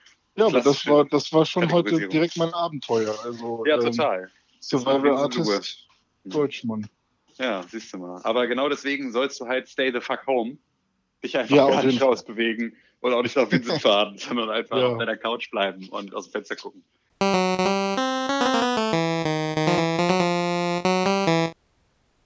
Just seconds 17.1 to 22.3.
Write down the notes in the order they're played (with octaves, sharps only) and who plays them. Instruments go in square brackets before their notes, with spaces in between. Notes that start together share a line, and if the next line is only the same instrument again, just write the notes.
[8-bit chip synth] G3
F#3
F#3
G3
C4
C#4
B3
C4
A#3
B3
A3
E3
D#3
D#3
F3
E3
F3
F#3
F3
F#3
G3
E3